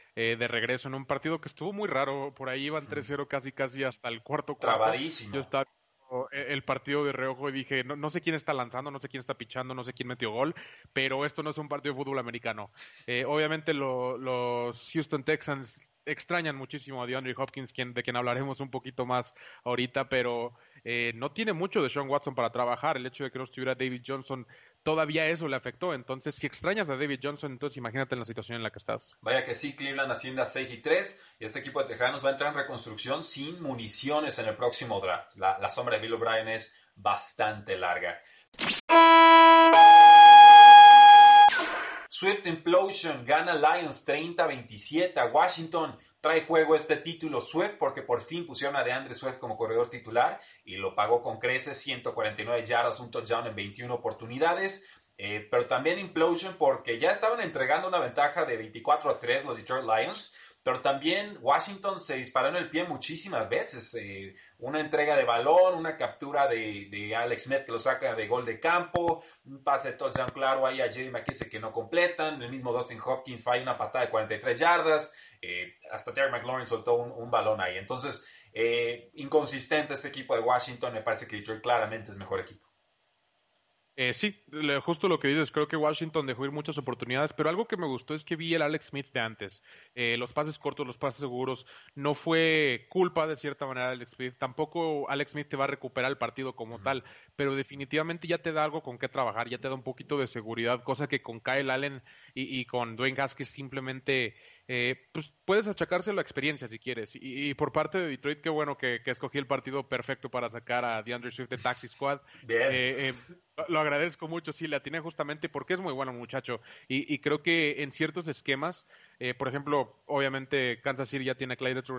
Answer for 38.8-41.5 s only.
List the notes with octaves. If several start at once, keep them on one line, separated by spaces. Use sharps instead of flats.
E4
G#5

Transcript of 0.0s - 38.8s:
eh, de regreso en un partido que estuvo muy raro, por ahí iban 3-0 casi casi hasta el cuarto cuarto. Trabadísimo. Yo estaba el partido de reojo y dije, no, no, sé quién está lanzando, no sé quién está pichando, no sé quién metió gol, pero esto no es un partido de fútbol americano. obviamente los Houston Texans extrañan muchísimo a DeAndre Hopkins, quien, de quien hablaremos un poquito más ahorita, pero eh, no tiene mucho de Sean Watson para trabajar. El hecho de que no estuviera David Johnson, todavía eso le afectó. Entonces, si extrañas a David Johnson, entonces imagínate en la situación en la que estás. Vaya que sí, Cleveland asciende a 6 y 3, y este equipo de Tejanos va a entrar en reconstrucción sin municiones en el próximo draft. La, la sombra de Bill O'Brien es bastante larga.